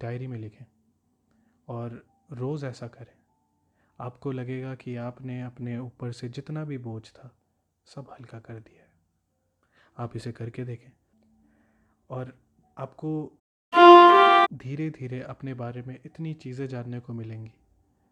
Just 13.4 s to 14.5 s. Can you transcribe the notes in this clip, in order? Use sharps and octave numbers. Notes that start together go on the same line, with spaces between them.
F4
G4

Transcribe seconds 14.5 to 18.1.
धीरे धीरे अपने बारे में इतनी चीज़ें जानने को मिलेंगी,